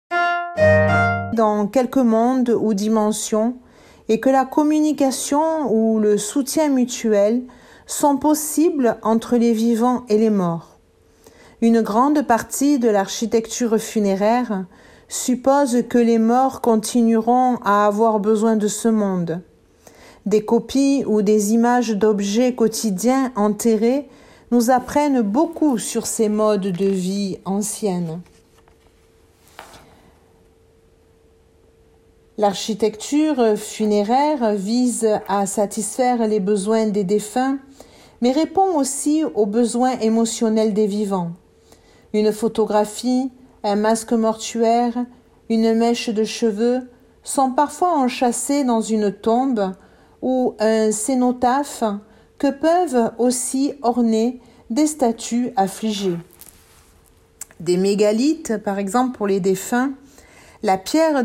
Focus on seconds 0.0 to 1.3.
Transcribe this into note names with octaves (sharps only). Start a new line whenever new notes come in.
F4
G2 D#3 D#5
F5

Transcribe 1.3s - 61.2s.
dans quelque monde ou dimension et que la communication ou le soutien mutuel sont possibles entre les vivants et les morts. Une grande partie de l'architecture funéraire suppose que les morts continueront à avoir besoin de ce monde. Des copies ou des images d'objets quotidiens enterrés nous apprennent beaucoup sur ces modes de vie anciennes. L'architecture funéraire vise à satisfaire les besoins des défunts mais répond aussi aux besoins émotionnels des vivants. Une photographie, un masque mortuaire, une mèche de cheveux sont parfois enchâssés dans une tombe ou un cénotaphe que peuvent aussi orner des statues affligées. Des mégalithes, par exemple pour les défunts, la pierre